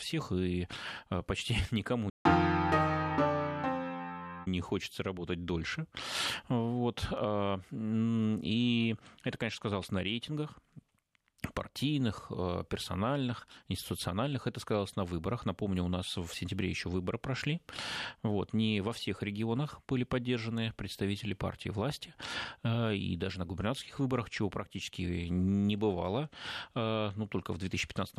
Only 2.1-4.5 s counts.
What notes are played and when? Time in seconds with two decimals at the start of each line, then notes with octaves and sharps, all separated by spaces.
2.25 F2 D#3 F3 F4
2.72 D#3 D#4
3.18 D3 D4
3.64 C4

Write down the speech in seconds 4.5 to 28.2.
не хочется работать дольше. Вот. Э, и это, конечно, сказалось на рейтингах, партийных, э, персональных, институциональных. Это сказалось на выборах. Напомню, у нас в сентябре еще выборы прошли. Вот. Не во всех регионах были поддержаны представители партии власти. Э, и даже на губернаторских выборах, чего практически не бывало. Э, ну, только в 2015